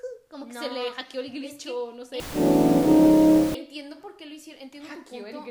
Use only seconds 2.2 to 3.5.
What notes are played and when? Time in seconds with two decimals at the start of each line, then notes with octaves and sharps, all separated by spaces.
2.35 E3 F#3 A3 B3 C#4 D4
2.82 C#3 F3 G#3 D#4